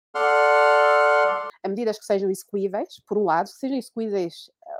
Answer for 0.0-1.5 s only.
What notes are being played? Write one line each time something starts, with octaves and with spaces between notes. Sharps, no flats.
A4 D5 F#5 C6 F6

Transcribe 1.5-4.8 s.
medidas que sejam execuíveis, por um lado, que sejam execuíveis